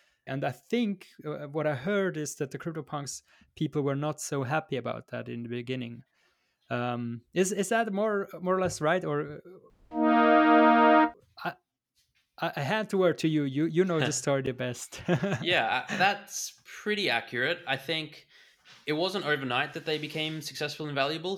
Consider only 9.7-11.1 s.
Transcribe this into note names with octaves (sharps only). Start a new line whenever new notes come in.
A#3 D#4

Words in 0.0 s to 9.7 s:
and i think uh, what i heard is that the CryptoPunks people were not so happy about that in the beginning um, is is that more more or less right or